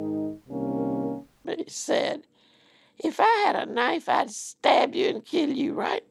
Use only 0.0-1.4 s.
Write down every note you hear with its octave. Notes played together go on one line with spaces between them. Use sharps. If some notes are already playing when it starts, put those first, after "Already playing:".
Already playing: G#2 D#3 G#3 D#4
C2 C3 D#3 A#3 C#4